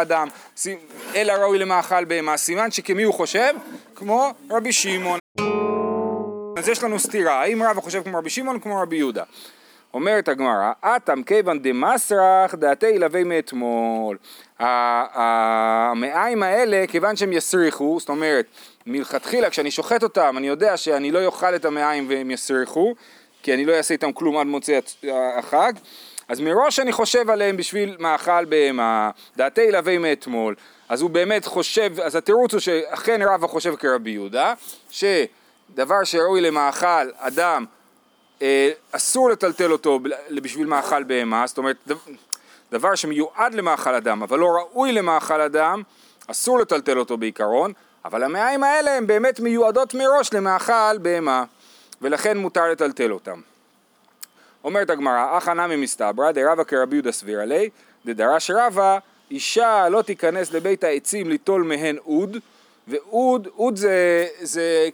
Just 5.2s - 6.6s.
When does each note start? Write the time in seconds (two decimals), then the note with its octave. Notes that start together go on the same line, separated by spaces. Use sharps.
5.38 G#2 F#3 G#3 A3